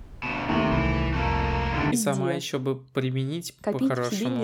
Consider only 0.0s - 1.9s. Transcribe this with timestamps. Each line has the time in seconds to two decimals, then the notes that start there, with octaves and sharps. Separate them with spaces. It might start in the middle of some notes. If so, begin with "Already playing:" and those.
0.23 D2 B2
0.49 D#2 C3 A3 C#6
0.72 C2 E3
1.14 F2 A3 A#3
1.73 G#1 D2 D3 G3